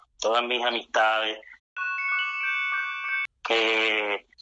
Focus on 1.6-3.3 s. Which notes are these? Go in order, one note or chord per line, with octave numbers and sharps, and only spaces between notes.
C#6 F#6 E7
C#7
D6 F#6 E7
F#7
E7
D6 G6 D7
D6 G6
D6 G6 C#7